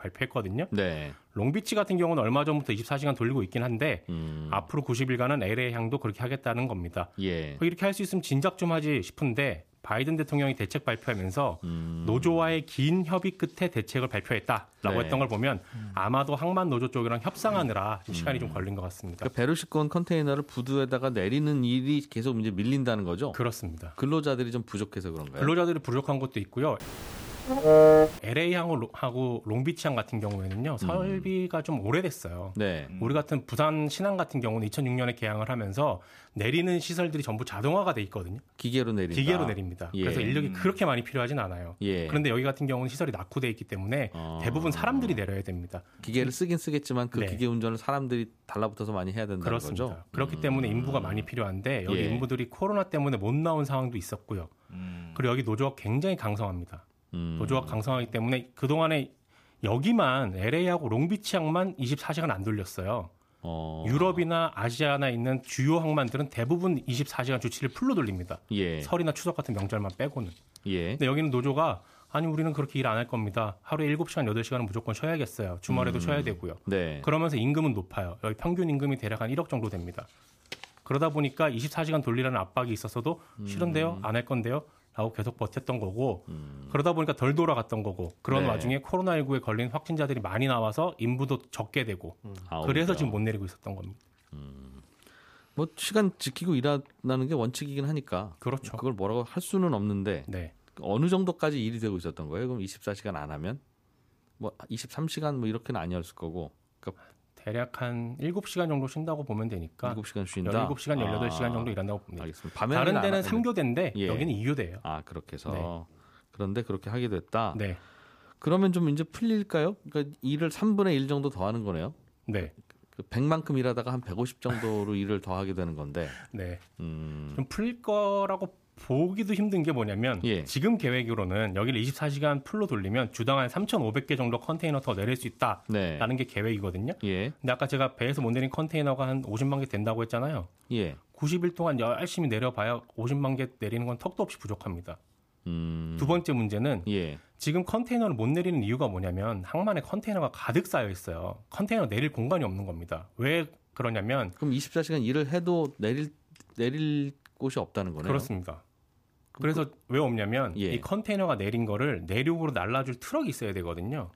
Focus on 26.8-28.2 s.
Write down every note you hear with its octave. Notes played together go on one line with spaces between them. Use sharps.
C4
C#4
D#3